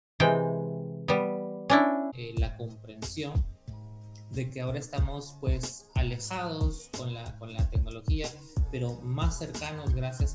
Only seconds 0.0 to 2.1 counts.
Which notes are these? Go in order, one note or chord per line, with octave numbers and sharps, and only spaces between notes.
C3 E3 G#3 G5
G3 B3
C#4 D4 E4